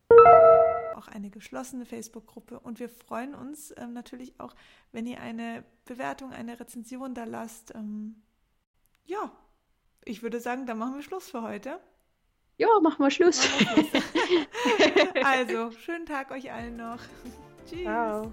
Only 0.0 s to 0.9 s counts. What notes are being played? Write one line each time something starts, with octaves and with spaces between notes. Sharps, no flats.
A#4
E6
F5
E5